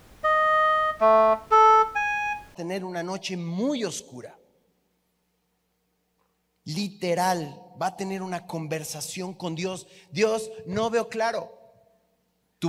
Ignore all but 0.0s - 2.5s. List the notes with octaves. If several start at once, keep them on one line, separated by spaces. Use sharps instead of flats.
D#5
A3
A4
G#5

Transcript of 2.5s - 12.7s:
tener una noche muy oscura. Literal, va a tener una conversación con Dios. Dios, no veo claro. Tú